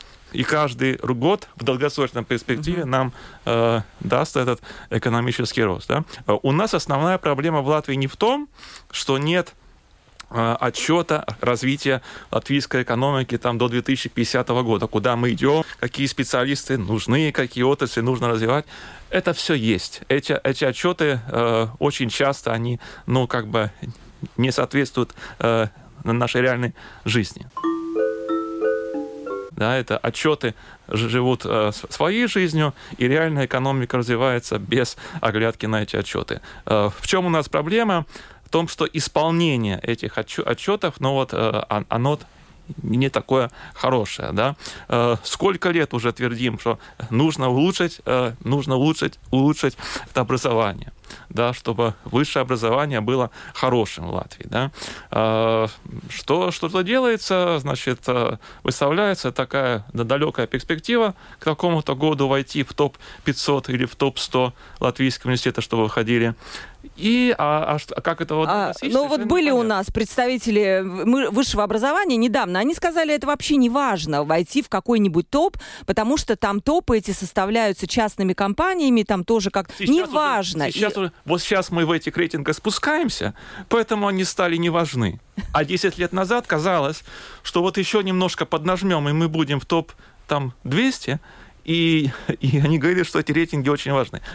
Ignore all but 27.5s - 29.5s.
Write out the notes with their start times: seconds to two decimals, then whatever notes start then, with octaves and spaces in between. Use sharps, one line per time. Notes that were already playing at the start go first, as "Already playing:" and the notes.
27.57 C6
27.64 E4 D6
27.96 A4 C5
28.29 E4 E6
28.61 A4 C5
28.94 D4
29.26 G4 B4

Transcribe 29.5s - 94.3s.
Да, это отчеты живут э, своей жизнью, и реальная экономика развивается без оглядки на эти отчеты. Э, в чем у нас проблема? В том, что исполнение этих отчетов, ну вот, э, оно не такое хорошее. Да? Э, сколько лет уже твердим, что нужно улучшить, нужно улучшить, улучшить это образование да, чтобы высшее образование было хорошим в Латвии. Да. Э, что, что-то делается, значит, выставляется такая далекая перспектива к какому-то году войти в топ-500 или в топ-100 Латвийского университета, чтобы выходили и а, а, а как это вот а, Ну вот были у нас представители высшего образования недавно, они сказали, это вообще не важно войти в какой-нибудь топ, потому что там топы эти составляются частными компаниями, там тоже как сейчас не важно. Сейчас и... уже, вот сейчас мы в этих рейтингах спускаемся, поэтому они стали не важны. А 10 лет назад казалось, что вот еще немножко поднажмем, и мы будем в топ там 200, и, и они говорили, что эти рейтинги очень важны.